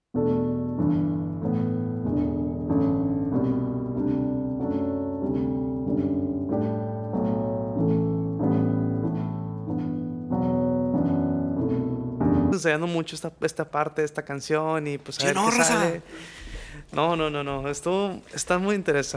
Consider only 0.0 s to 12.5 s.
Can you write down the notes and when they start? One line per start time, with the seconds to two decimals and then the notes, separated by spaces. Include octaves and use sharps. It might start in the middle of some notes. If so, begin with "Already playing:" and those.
0.14 E2 B2 A3 D4 A4
0.78 G1 G2 E3
1.42 A2 E3 B3
2.04 E1 E2 D3
2.68 A1 G2 D3 A3
3.32 C2 B2 G3
3.95 D2 C3 G3 D4
4.59 F#2 F#3 A3 D4 A4
5.22 D2 C3 G3
5.85 G1 F#2 D3 G3
6.49 A2 G3 D4 G4
7.13 B1 A2 F#3
7.76 A1 A2 E3 A3
8.39 A1 A2 E3 G3 B3
9.03 A2 E3 A3 E4
9.67 G2 E3 B3
10.30 E2 B2 F#3 B3
10.93 F#2 E3 B3 D4 F#4
11.57 C2 B2 A3 E4
12.20 F#1 E2 D3 G3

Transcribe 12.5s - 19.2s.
ensayando mucho esta, esta parte de esta canción y pues a ver no, qué sale. No, no, no, no, esto está muy interesante.